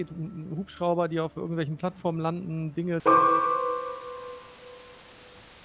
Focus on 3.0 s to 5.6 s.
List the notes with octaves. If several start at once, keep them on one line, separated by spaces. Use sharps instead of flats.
B4 C5 C#6 D6